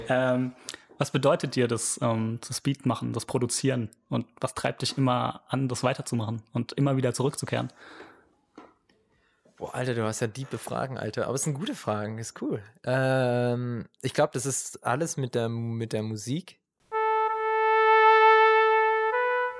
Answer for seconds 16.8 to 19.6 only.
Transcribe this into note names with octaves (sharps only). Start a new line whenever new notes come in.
A4
A4
B4